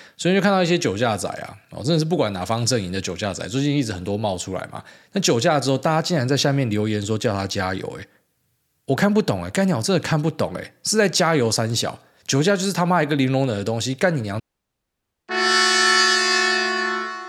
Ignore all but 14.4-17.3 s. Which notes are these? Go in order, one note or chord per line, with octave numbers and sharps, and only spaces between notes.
A3 F4 F#4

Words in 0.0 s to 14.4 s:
所以就看到一些酒驾仔啊，哦，真的是不管哪方阵营的酒驾仔，最近一直很多冒出来嘛。那酒驾之后，大家竟然在下面留言说叫他加油，诶，我看不懂诶，干鸟真的看不懂诶，是在加油三小？酒驾就是他妈一个零容忍的东西，干你娘！